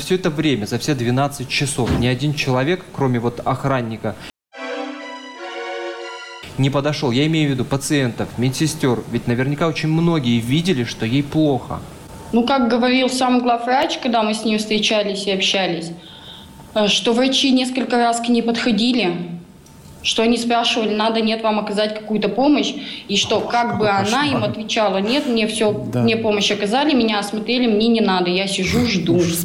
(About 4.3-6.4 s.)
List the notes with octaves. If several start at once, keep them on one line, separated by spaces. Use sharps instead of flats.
C4 D4 B4 C#5 E5 G5
B5
F4 A#4 C#5 F#5
B5 F6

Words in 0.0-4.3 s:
все это время, за все 12 часов, ни один человек, кроме вот охранника,